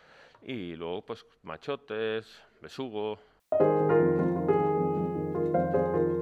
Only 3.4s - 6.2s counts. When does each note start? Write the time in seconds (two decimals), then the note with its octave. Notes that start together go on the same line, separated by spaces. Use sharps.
3.52 D#5
3.60 D#3 G#4 C5
3.80 D#3
3.89 F4 A#4
3.99 F2
4.18 F2 F4
4.36 D#3 F4
4.48 G#4
4.58 D#3
4.77 F2
4.97 F2
5.15 D#3
5.35 D#3 F4 A#4
5.54 F2 C5 F5
5.74 F2 G#4 C5
5.94 D#3 F4 A#4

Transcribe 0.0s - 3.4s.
Y luego pues machotes, besugo,